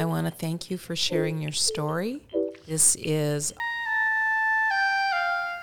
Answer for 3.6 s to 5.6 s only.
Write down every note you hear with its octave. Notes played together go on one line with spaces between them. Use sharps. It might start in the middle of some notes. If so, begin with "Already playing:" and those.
Already playing: A#5
A5
G5
F5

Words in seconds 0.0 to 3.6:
want to thank you for sharing your story. This is